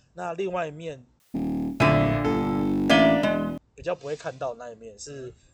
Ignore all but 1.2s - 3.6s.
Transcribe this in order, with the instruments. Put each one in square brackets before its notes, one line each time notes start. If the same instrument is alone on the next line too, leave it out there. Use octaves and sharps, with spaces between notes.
[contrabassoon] D#1
[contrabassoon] D1 [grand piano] A#1 E5 D#7 [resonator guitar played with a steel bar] A#2 D3
[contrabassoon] G1 [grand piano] A4
[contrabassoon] A1 [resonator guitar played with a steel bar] A#3 D5 E5 [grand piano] D4 D#7 G7
[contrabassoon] E1 [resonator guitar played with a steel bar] G#3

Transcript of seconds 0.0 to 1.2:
那另外一面